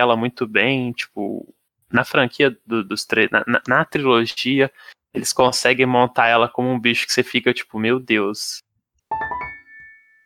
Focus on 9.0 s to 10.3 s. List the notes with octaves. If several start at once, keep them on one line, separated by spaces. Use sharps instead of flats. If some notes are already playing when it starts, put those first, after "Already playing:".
A5
A6
B5
C#7